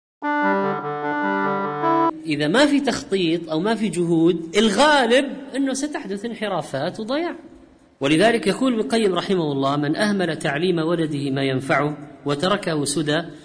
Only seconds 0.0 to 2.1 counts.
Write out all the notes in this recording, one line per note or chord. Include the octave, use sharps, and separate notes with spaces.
D4
G3
D3
D3
D4
G3
D3
D3
E4